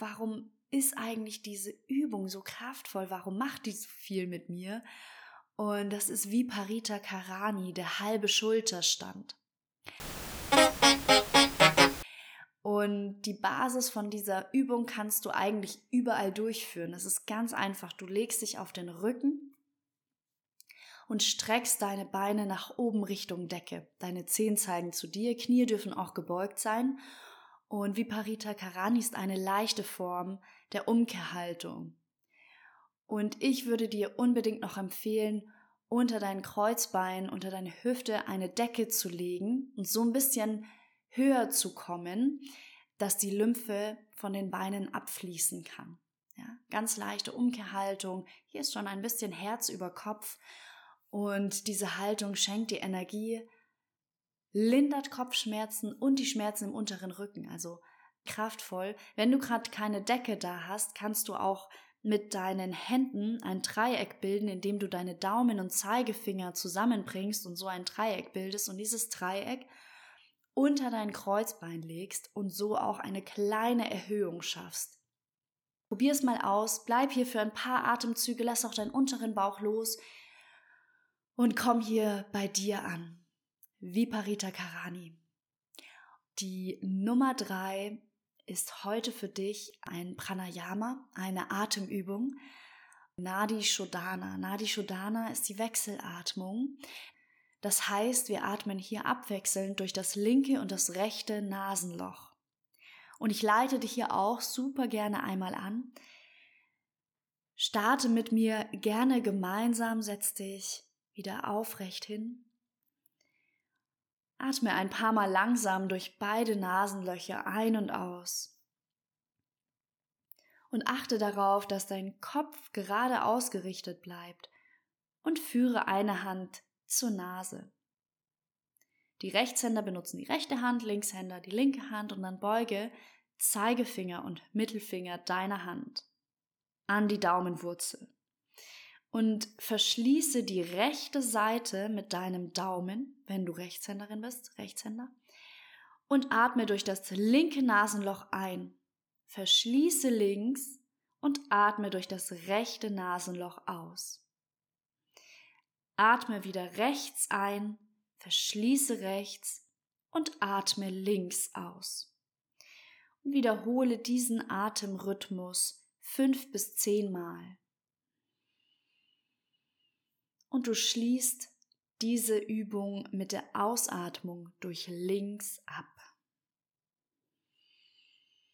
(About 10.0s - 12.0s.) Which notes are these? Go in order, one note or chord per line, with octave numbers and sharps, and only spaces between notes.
C#4
C4 D#4
A#3 C#4
G#3 C4
A#3 C#4
D#3 F#3
C#3 F3